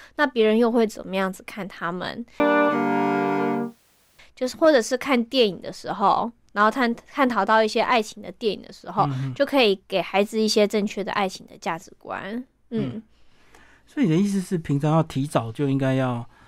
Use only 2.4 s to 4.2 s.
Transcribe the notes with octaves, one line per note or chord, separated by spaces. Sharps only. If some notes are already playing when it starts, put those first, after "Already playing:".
Already playing: G3 A#3 D4
D3 G3 A#3